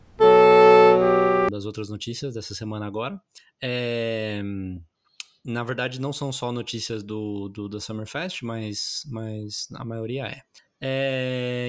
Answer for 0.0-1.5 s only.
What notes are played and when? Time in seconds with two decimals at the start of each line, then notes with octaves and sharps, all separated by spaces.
0.19 B2 F#3 A4
1.03 G4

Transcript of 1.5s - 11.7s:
das outras notícias dessa semana agora. É, na verdade, não são só notícias do, do, do Summerfest, mas, mas a maioria é. É,